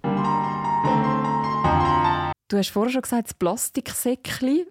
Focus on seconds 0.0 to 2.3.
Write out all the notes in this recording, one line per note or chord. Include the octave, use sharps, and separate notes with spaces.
D3 G3 A#3
C6
A#5
C6
A#5
D3 A3 C4 A#5
C6
A#5
C6
F2 D3 F3 A#5
C6
A#5
A5